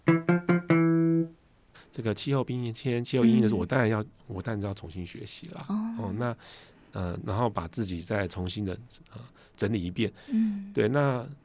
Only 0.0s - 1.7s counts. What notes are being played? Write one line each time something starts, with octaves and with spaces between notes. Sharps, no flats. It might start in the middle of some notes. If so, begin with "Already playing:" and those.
E3
F3
F3
E3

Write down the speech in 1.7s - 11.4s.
这个气候变迁、气候因应的时候，我当然要我当然要重新学习了。哦，那呃，然后把自己再重新的呃整理一遍。嗯，对，那。